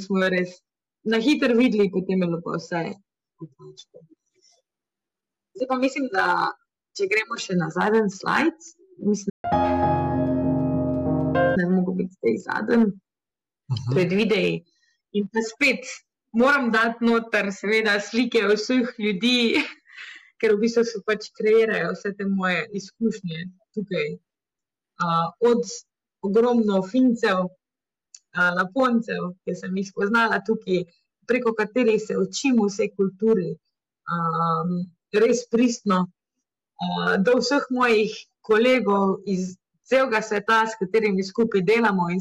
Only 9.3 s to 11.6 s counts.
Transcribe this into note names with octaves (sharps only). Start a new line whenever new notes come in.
F5
F2 D#5 G#5
C3 D#3 D#5 G#5
F2
C3 D#3
F2
C3 D#3
C5 F5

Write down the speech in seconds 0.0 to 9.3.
smo res na hitro videli, potem je bilo pa vse. Zdaj pa mislim, da če gremo še na zadnji slajd, mislim,